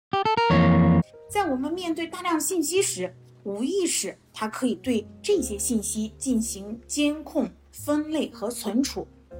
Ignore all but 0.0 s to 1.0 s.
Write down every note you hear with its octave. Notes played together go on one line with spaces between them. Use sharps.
G4
A4
A#4
F2 E3 A#3 C#5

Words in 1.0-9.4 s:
在我们面对大量信息时，无意识它可以对这些信息进行监控、分类和存储。